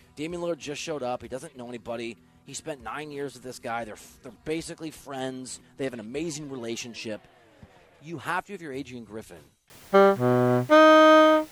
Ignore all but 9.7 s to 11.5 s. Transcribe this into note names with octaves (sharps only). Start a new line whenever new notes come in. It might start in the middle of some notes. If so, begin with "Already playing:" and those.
G3
B2
D#4